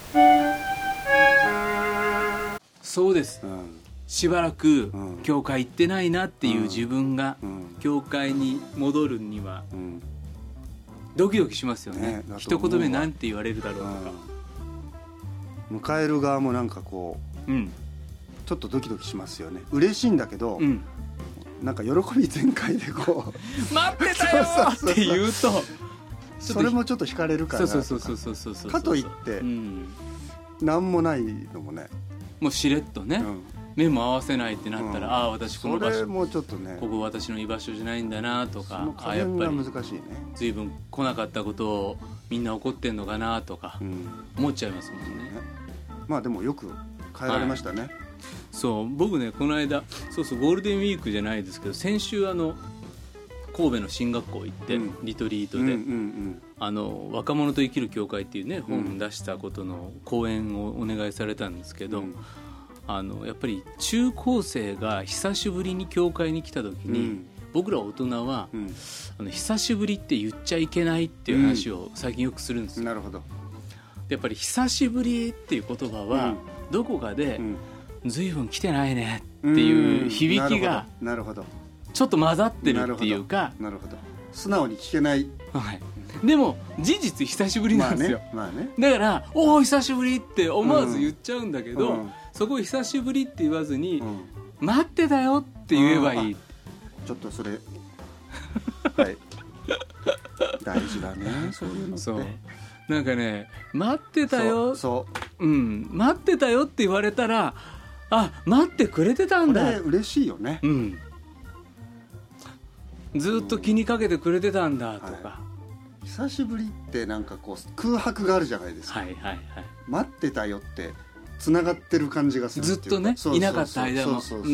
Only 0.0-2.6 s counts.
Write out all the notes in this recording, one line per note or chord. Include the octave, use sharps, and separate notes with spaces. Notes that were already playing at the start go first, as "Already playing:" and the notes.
D4 F#5
G5
C#5 G#5
G#3 F5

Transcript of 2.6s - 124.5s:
そうです。うんしばらくうん。教会行ってないなっていう自分がうん。教会に戻るにはうん。ドキドキしますよね。ね一言目なんて言われるだろうとか。うん。迎える側もなんかこううん。ちょっとドキドキしますよね。嬉しいんだけど、うん。なんか喜び全開でこ待ってたよーって言うとうそれもちょっと惹かれるからそうそうそうそうそうそうかといってうん。なんもないのもね、もうしれっとね、うん目も合わせないってなったら、うん。ああ私この場所もちょっとね。ここ私の居場所じゃないんだなとそかああやっぱりが難しいね、随分来なかったことをみんな怒ってんのかなとかうん。思っちゃいますもんね。ね。まあでもよく帰られましたね、そう僕ねこの間そうそうゴールデンウィークじゃないですけど先週あの神戸の進学校行って、うん。リトリートで、うんうんうん。あの若者と生きる教会っていうね本出したことの講演をお願いされたんですけど、うんあのやっぱり中高生が久しぶりに教会に来た時に、うん。僕ら大人は、うん。あの久しぶりって言っちゃいけないっていう話を最近よくするんですよ、なるほど、やっぱり久しぶりっていう言葉は、うん。どこかで、うん。随分来てないねっていう響きがうんなるほど。ちょっと混ざってるっていうか、なるほど。なるほど。素直に聞けない。はい、でも事実久しぶりまあなんですよ、ね。まあね。だから「おお久しぶり」って思わず言っちゃうんだけど、うんそこを久しぶりって言わずにうん「待ってたよ」って言えばいい、ちょっとそれはい。大事だね そういうのって。そう。なんかね「待ってたよ」そうう。ん「待ってたよ」って言われたら「あ待ってくれてたんだ。これ」嬉しいよね。うん。ずっと気にかけてくれてたんだとか、久久しぶりってなんかこう空白があるじゃないですか、はいはいはい。待ってたよってつながってる感じがするずっとねいなかった間もそうそうそうそう、う。